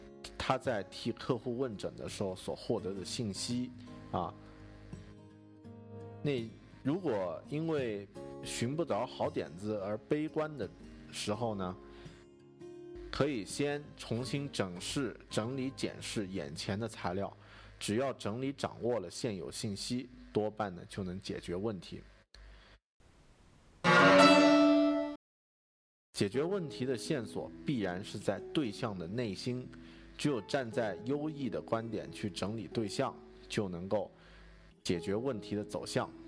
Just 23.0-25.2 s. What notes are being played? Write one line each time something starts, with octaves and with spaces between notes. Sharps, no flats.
A#2 F3
F#2
D4 E5